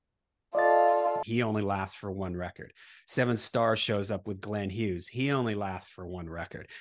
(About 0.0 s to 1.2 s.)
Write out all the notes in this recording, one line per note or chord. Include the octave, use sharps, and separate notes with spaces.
F4 A4 D5 D#5 A6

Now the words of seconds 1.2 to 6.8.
He only lasts for one record. Seven Stars shows up with Glenn Hughes. He only lasts for one record.